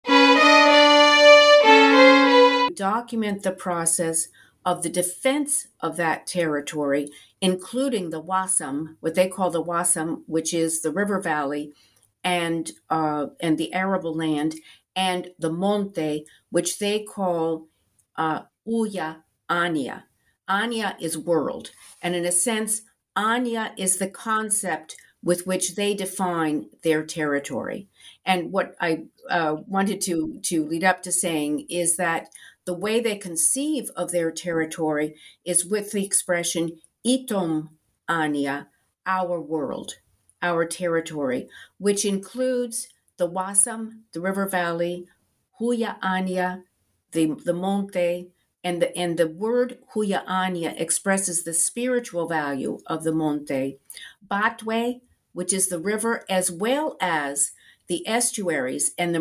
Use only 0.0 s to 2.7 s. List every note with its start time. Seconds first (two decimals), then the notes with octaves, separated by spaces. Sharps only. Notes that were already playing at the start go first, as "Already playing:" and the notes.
0.08 C#4 B4
0.39 D4 D#5
0.72 D5
1.64 C#4 A4
1.97 C5
2.28 B4